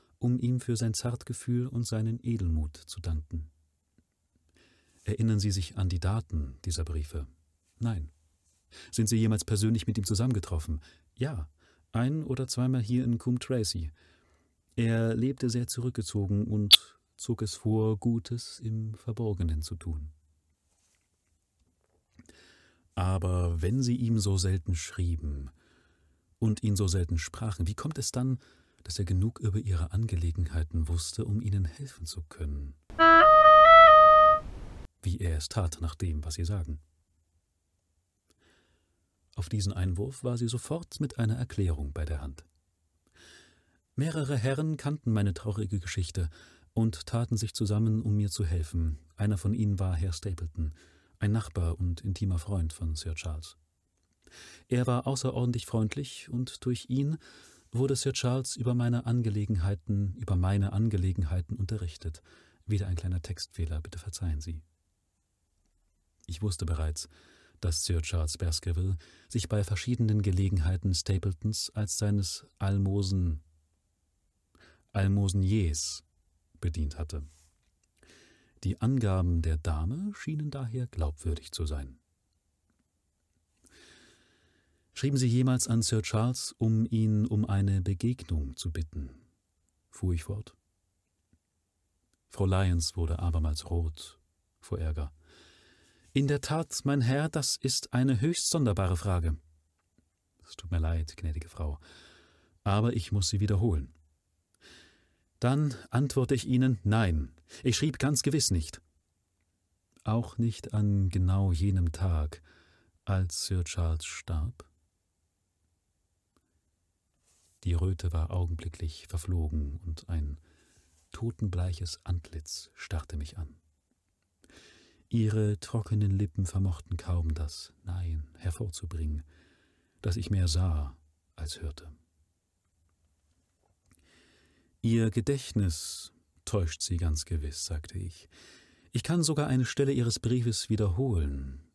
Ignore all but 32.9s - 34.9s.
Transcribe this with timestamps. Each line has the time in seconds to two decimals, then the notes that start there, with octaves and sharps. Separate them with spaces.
33.00 E4
33.21 D#5
33.43 D#5
33.66 E5
33.88 D#5